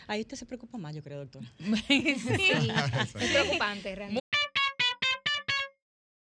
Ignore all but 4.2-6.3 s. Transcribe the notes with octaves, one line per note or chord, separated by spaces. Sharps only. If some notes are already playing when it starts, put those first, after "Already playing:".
D5
C#5
B4
C5
D5
C#5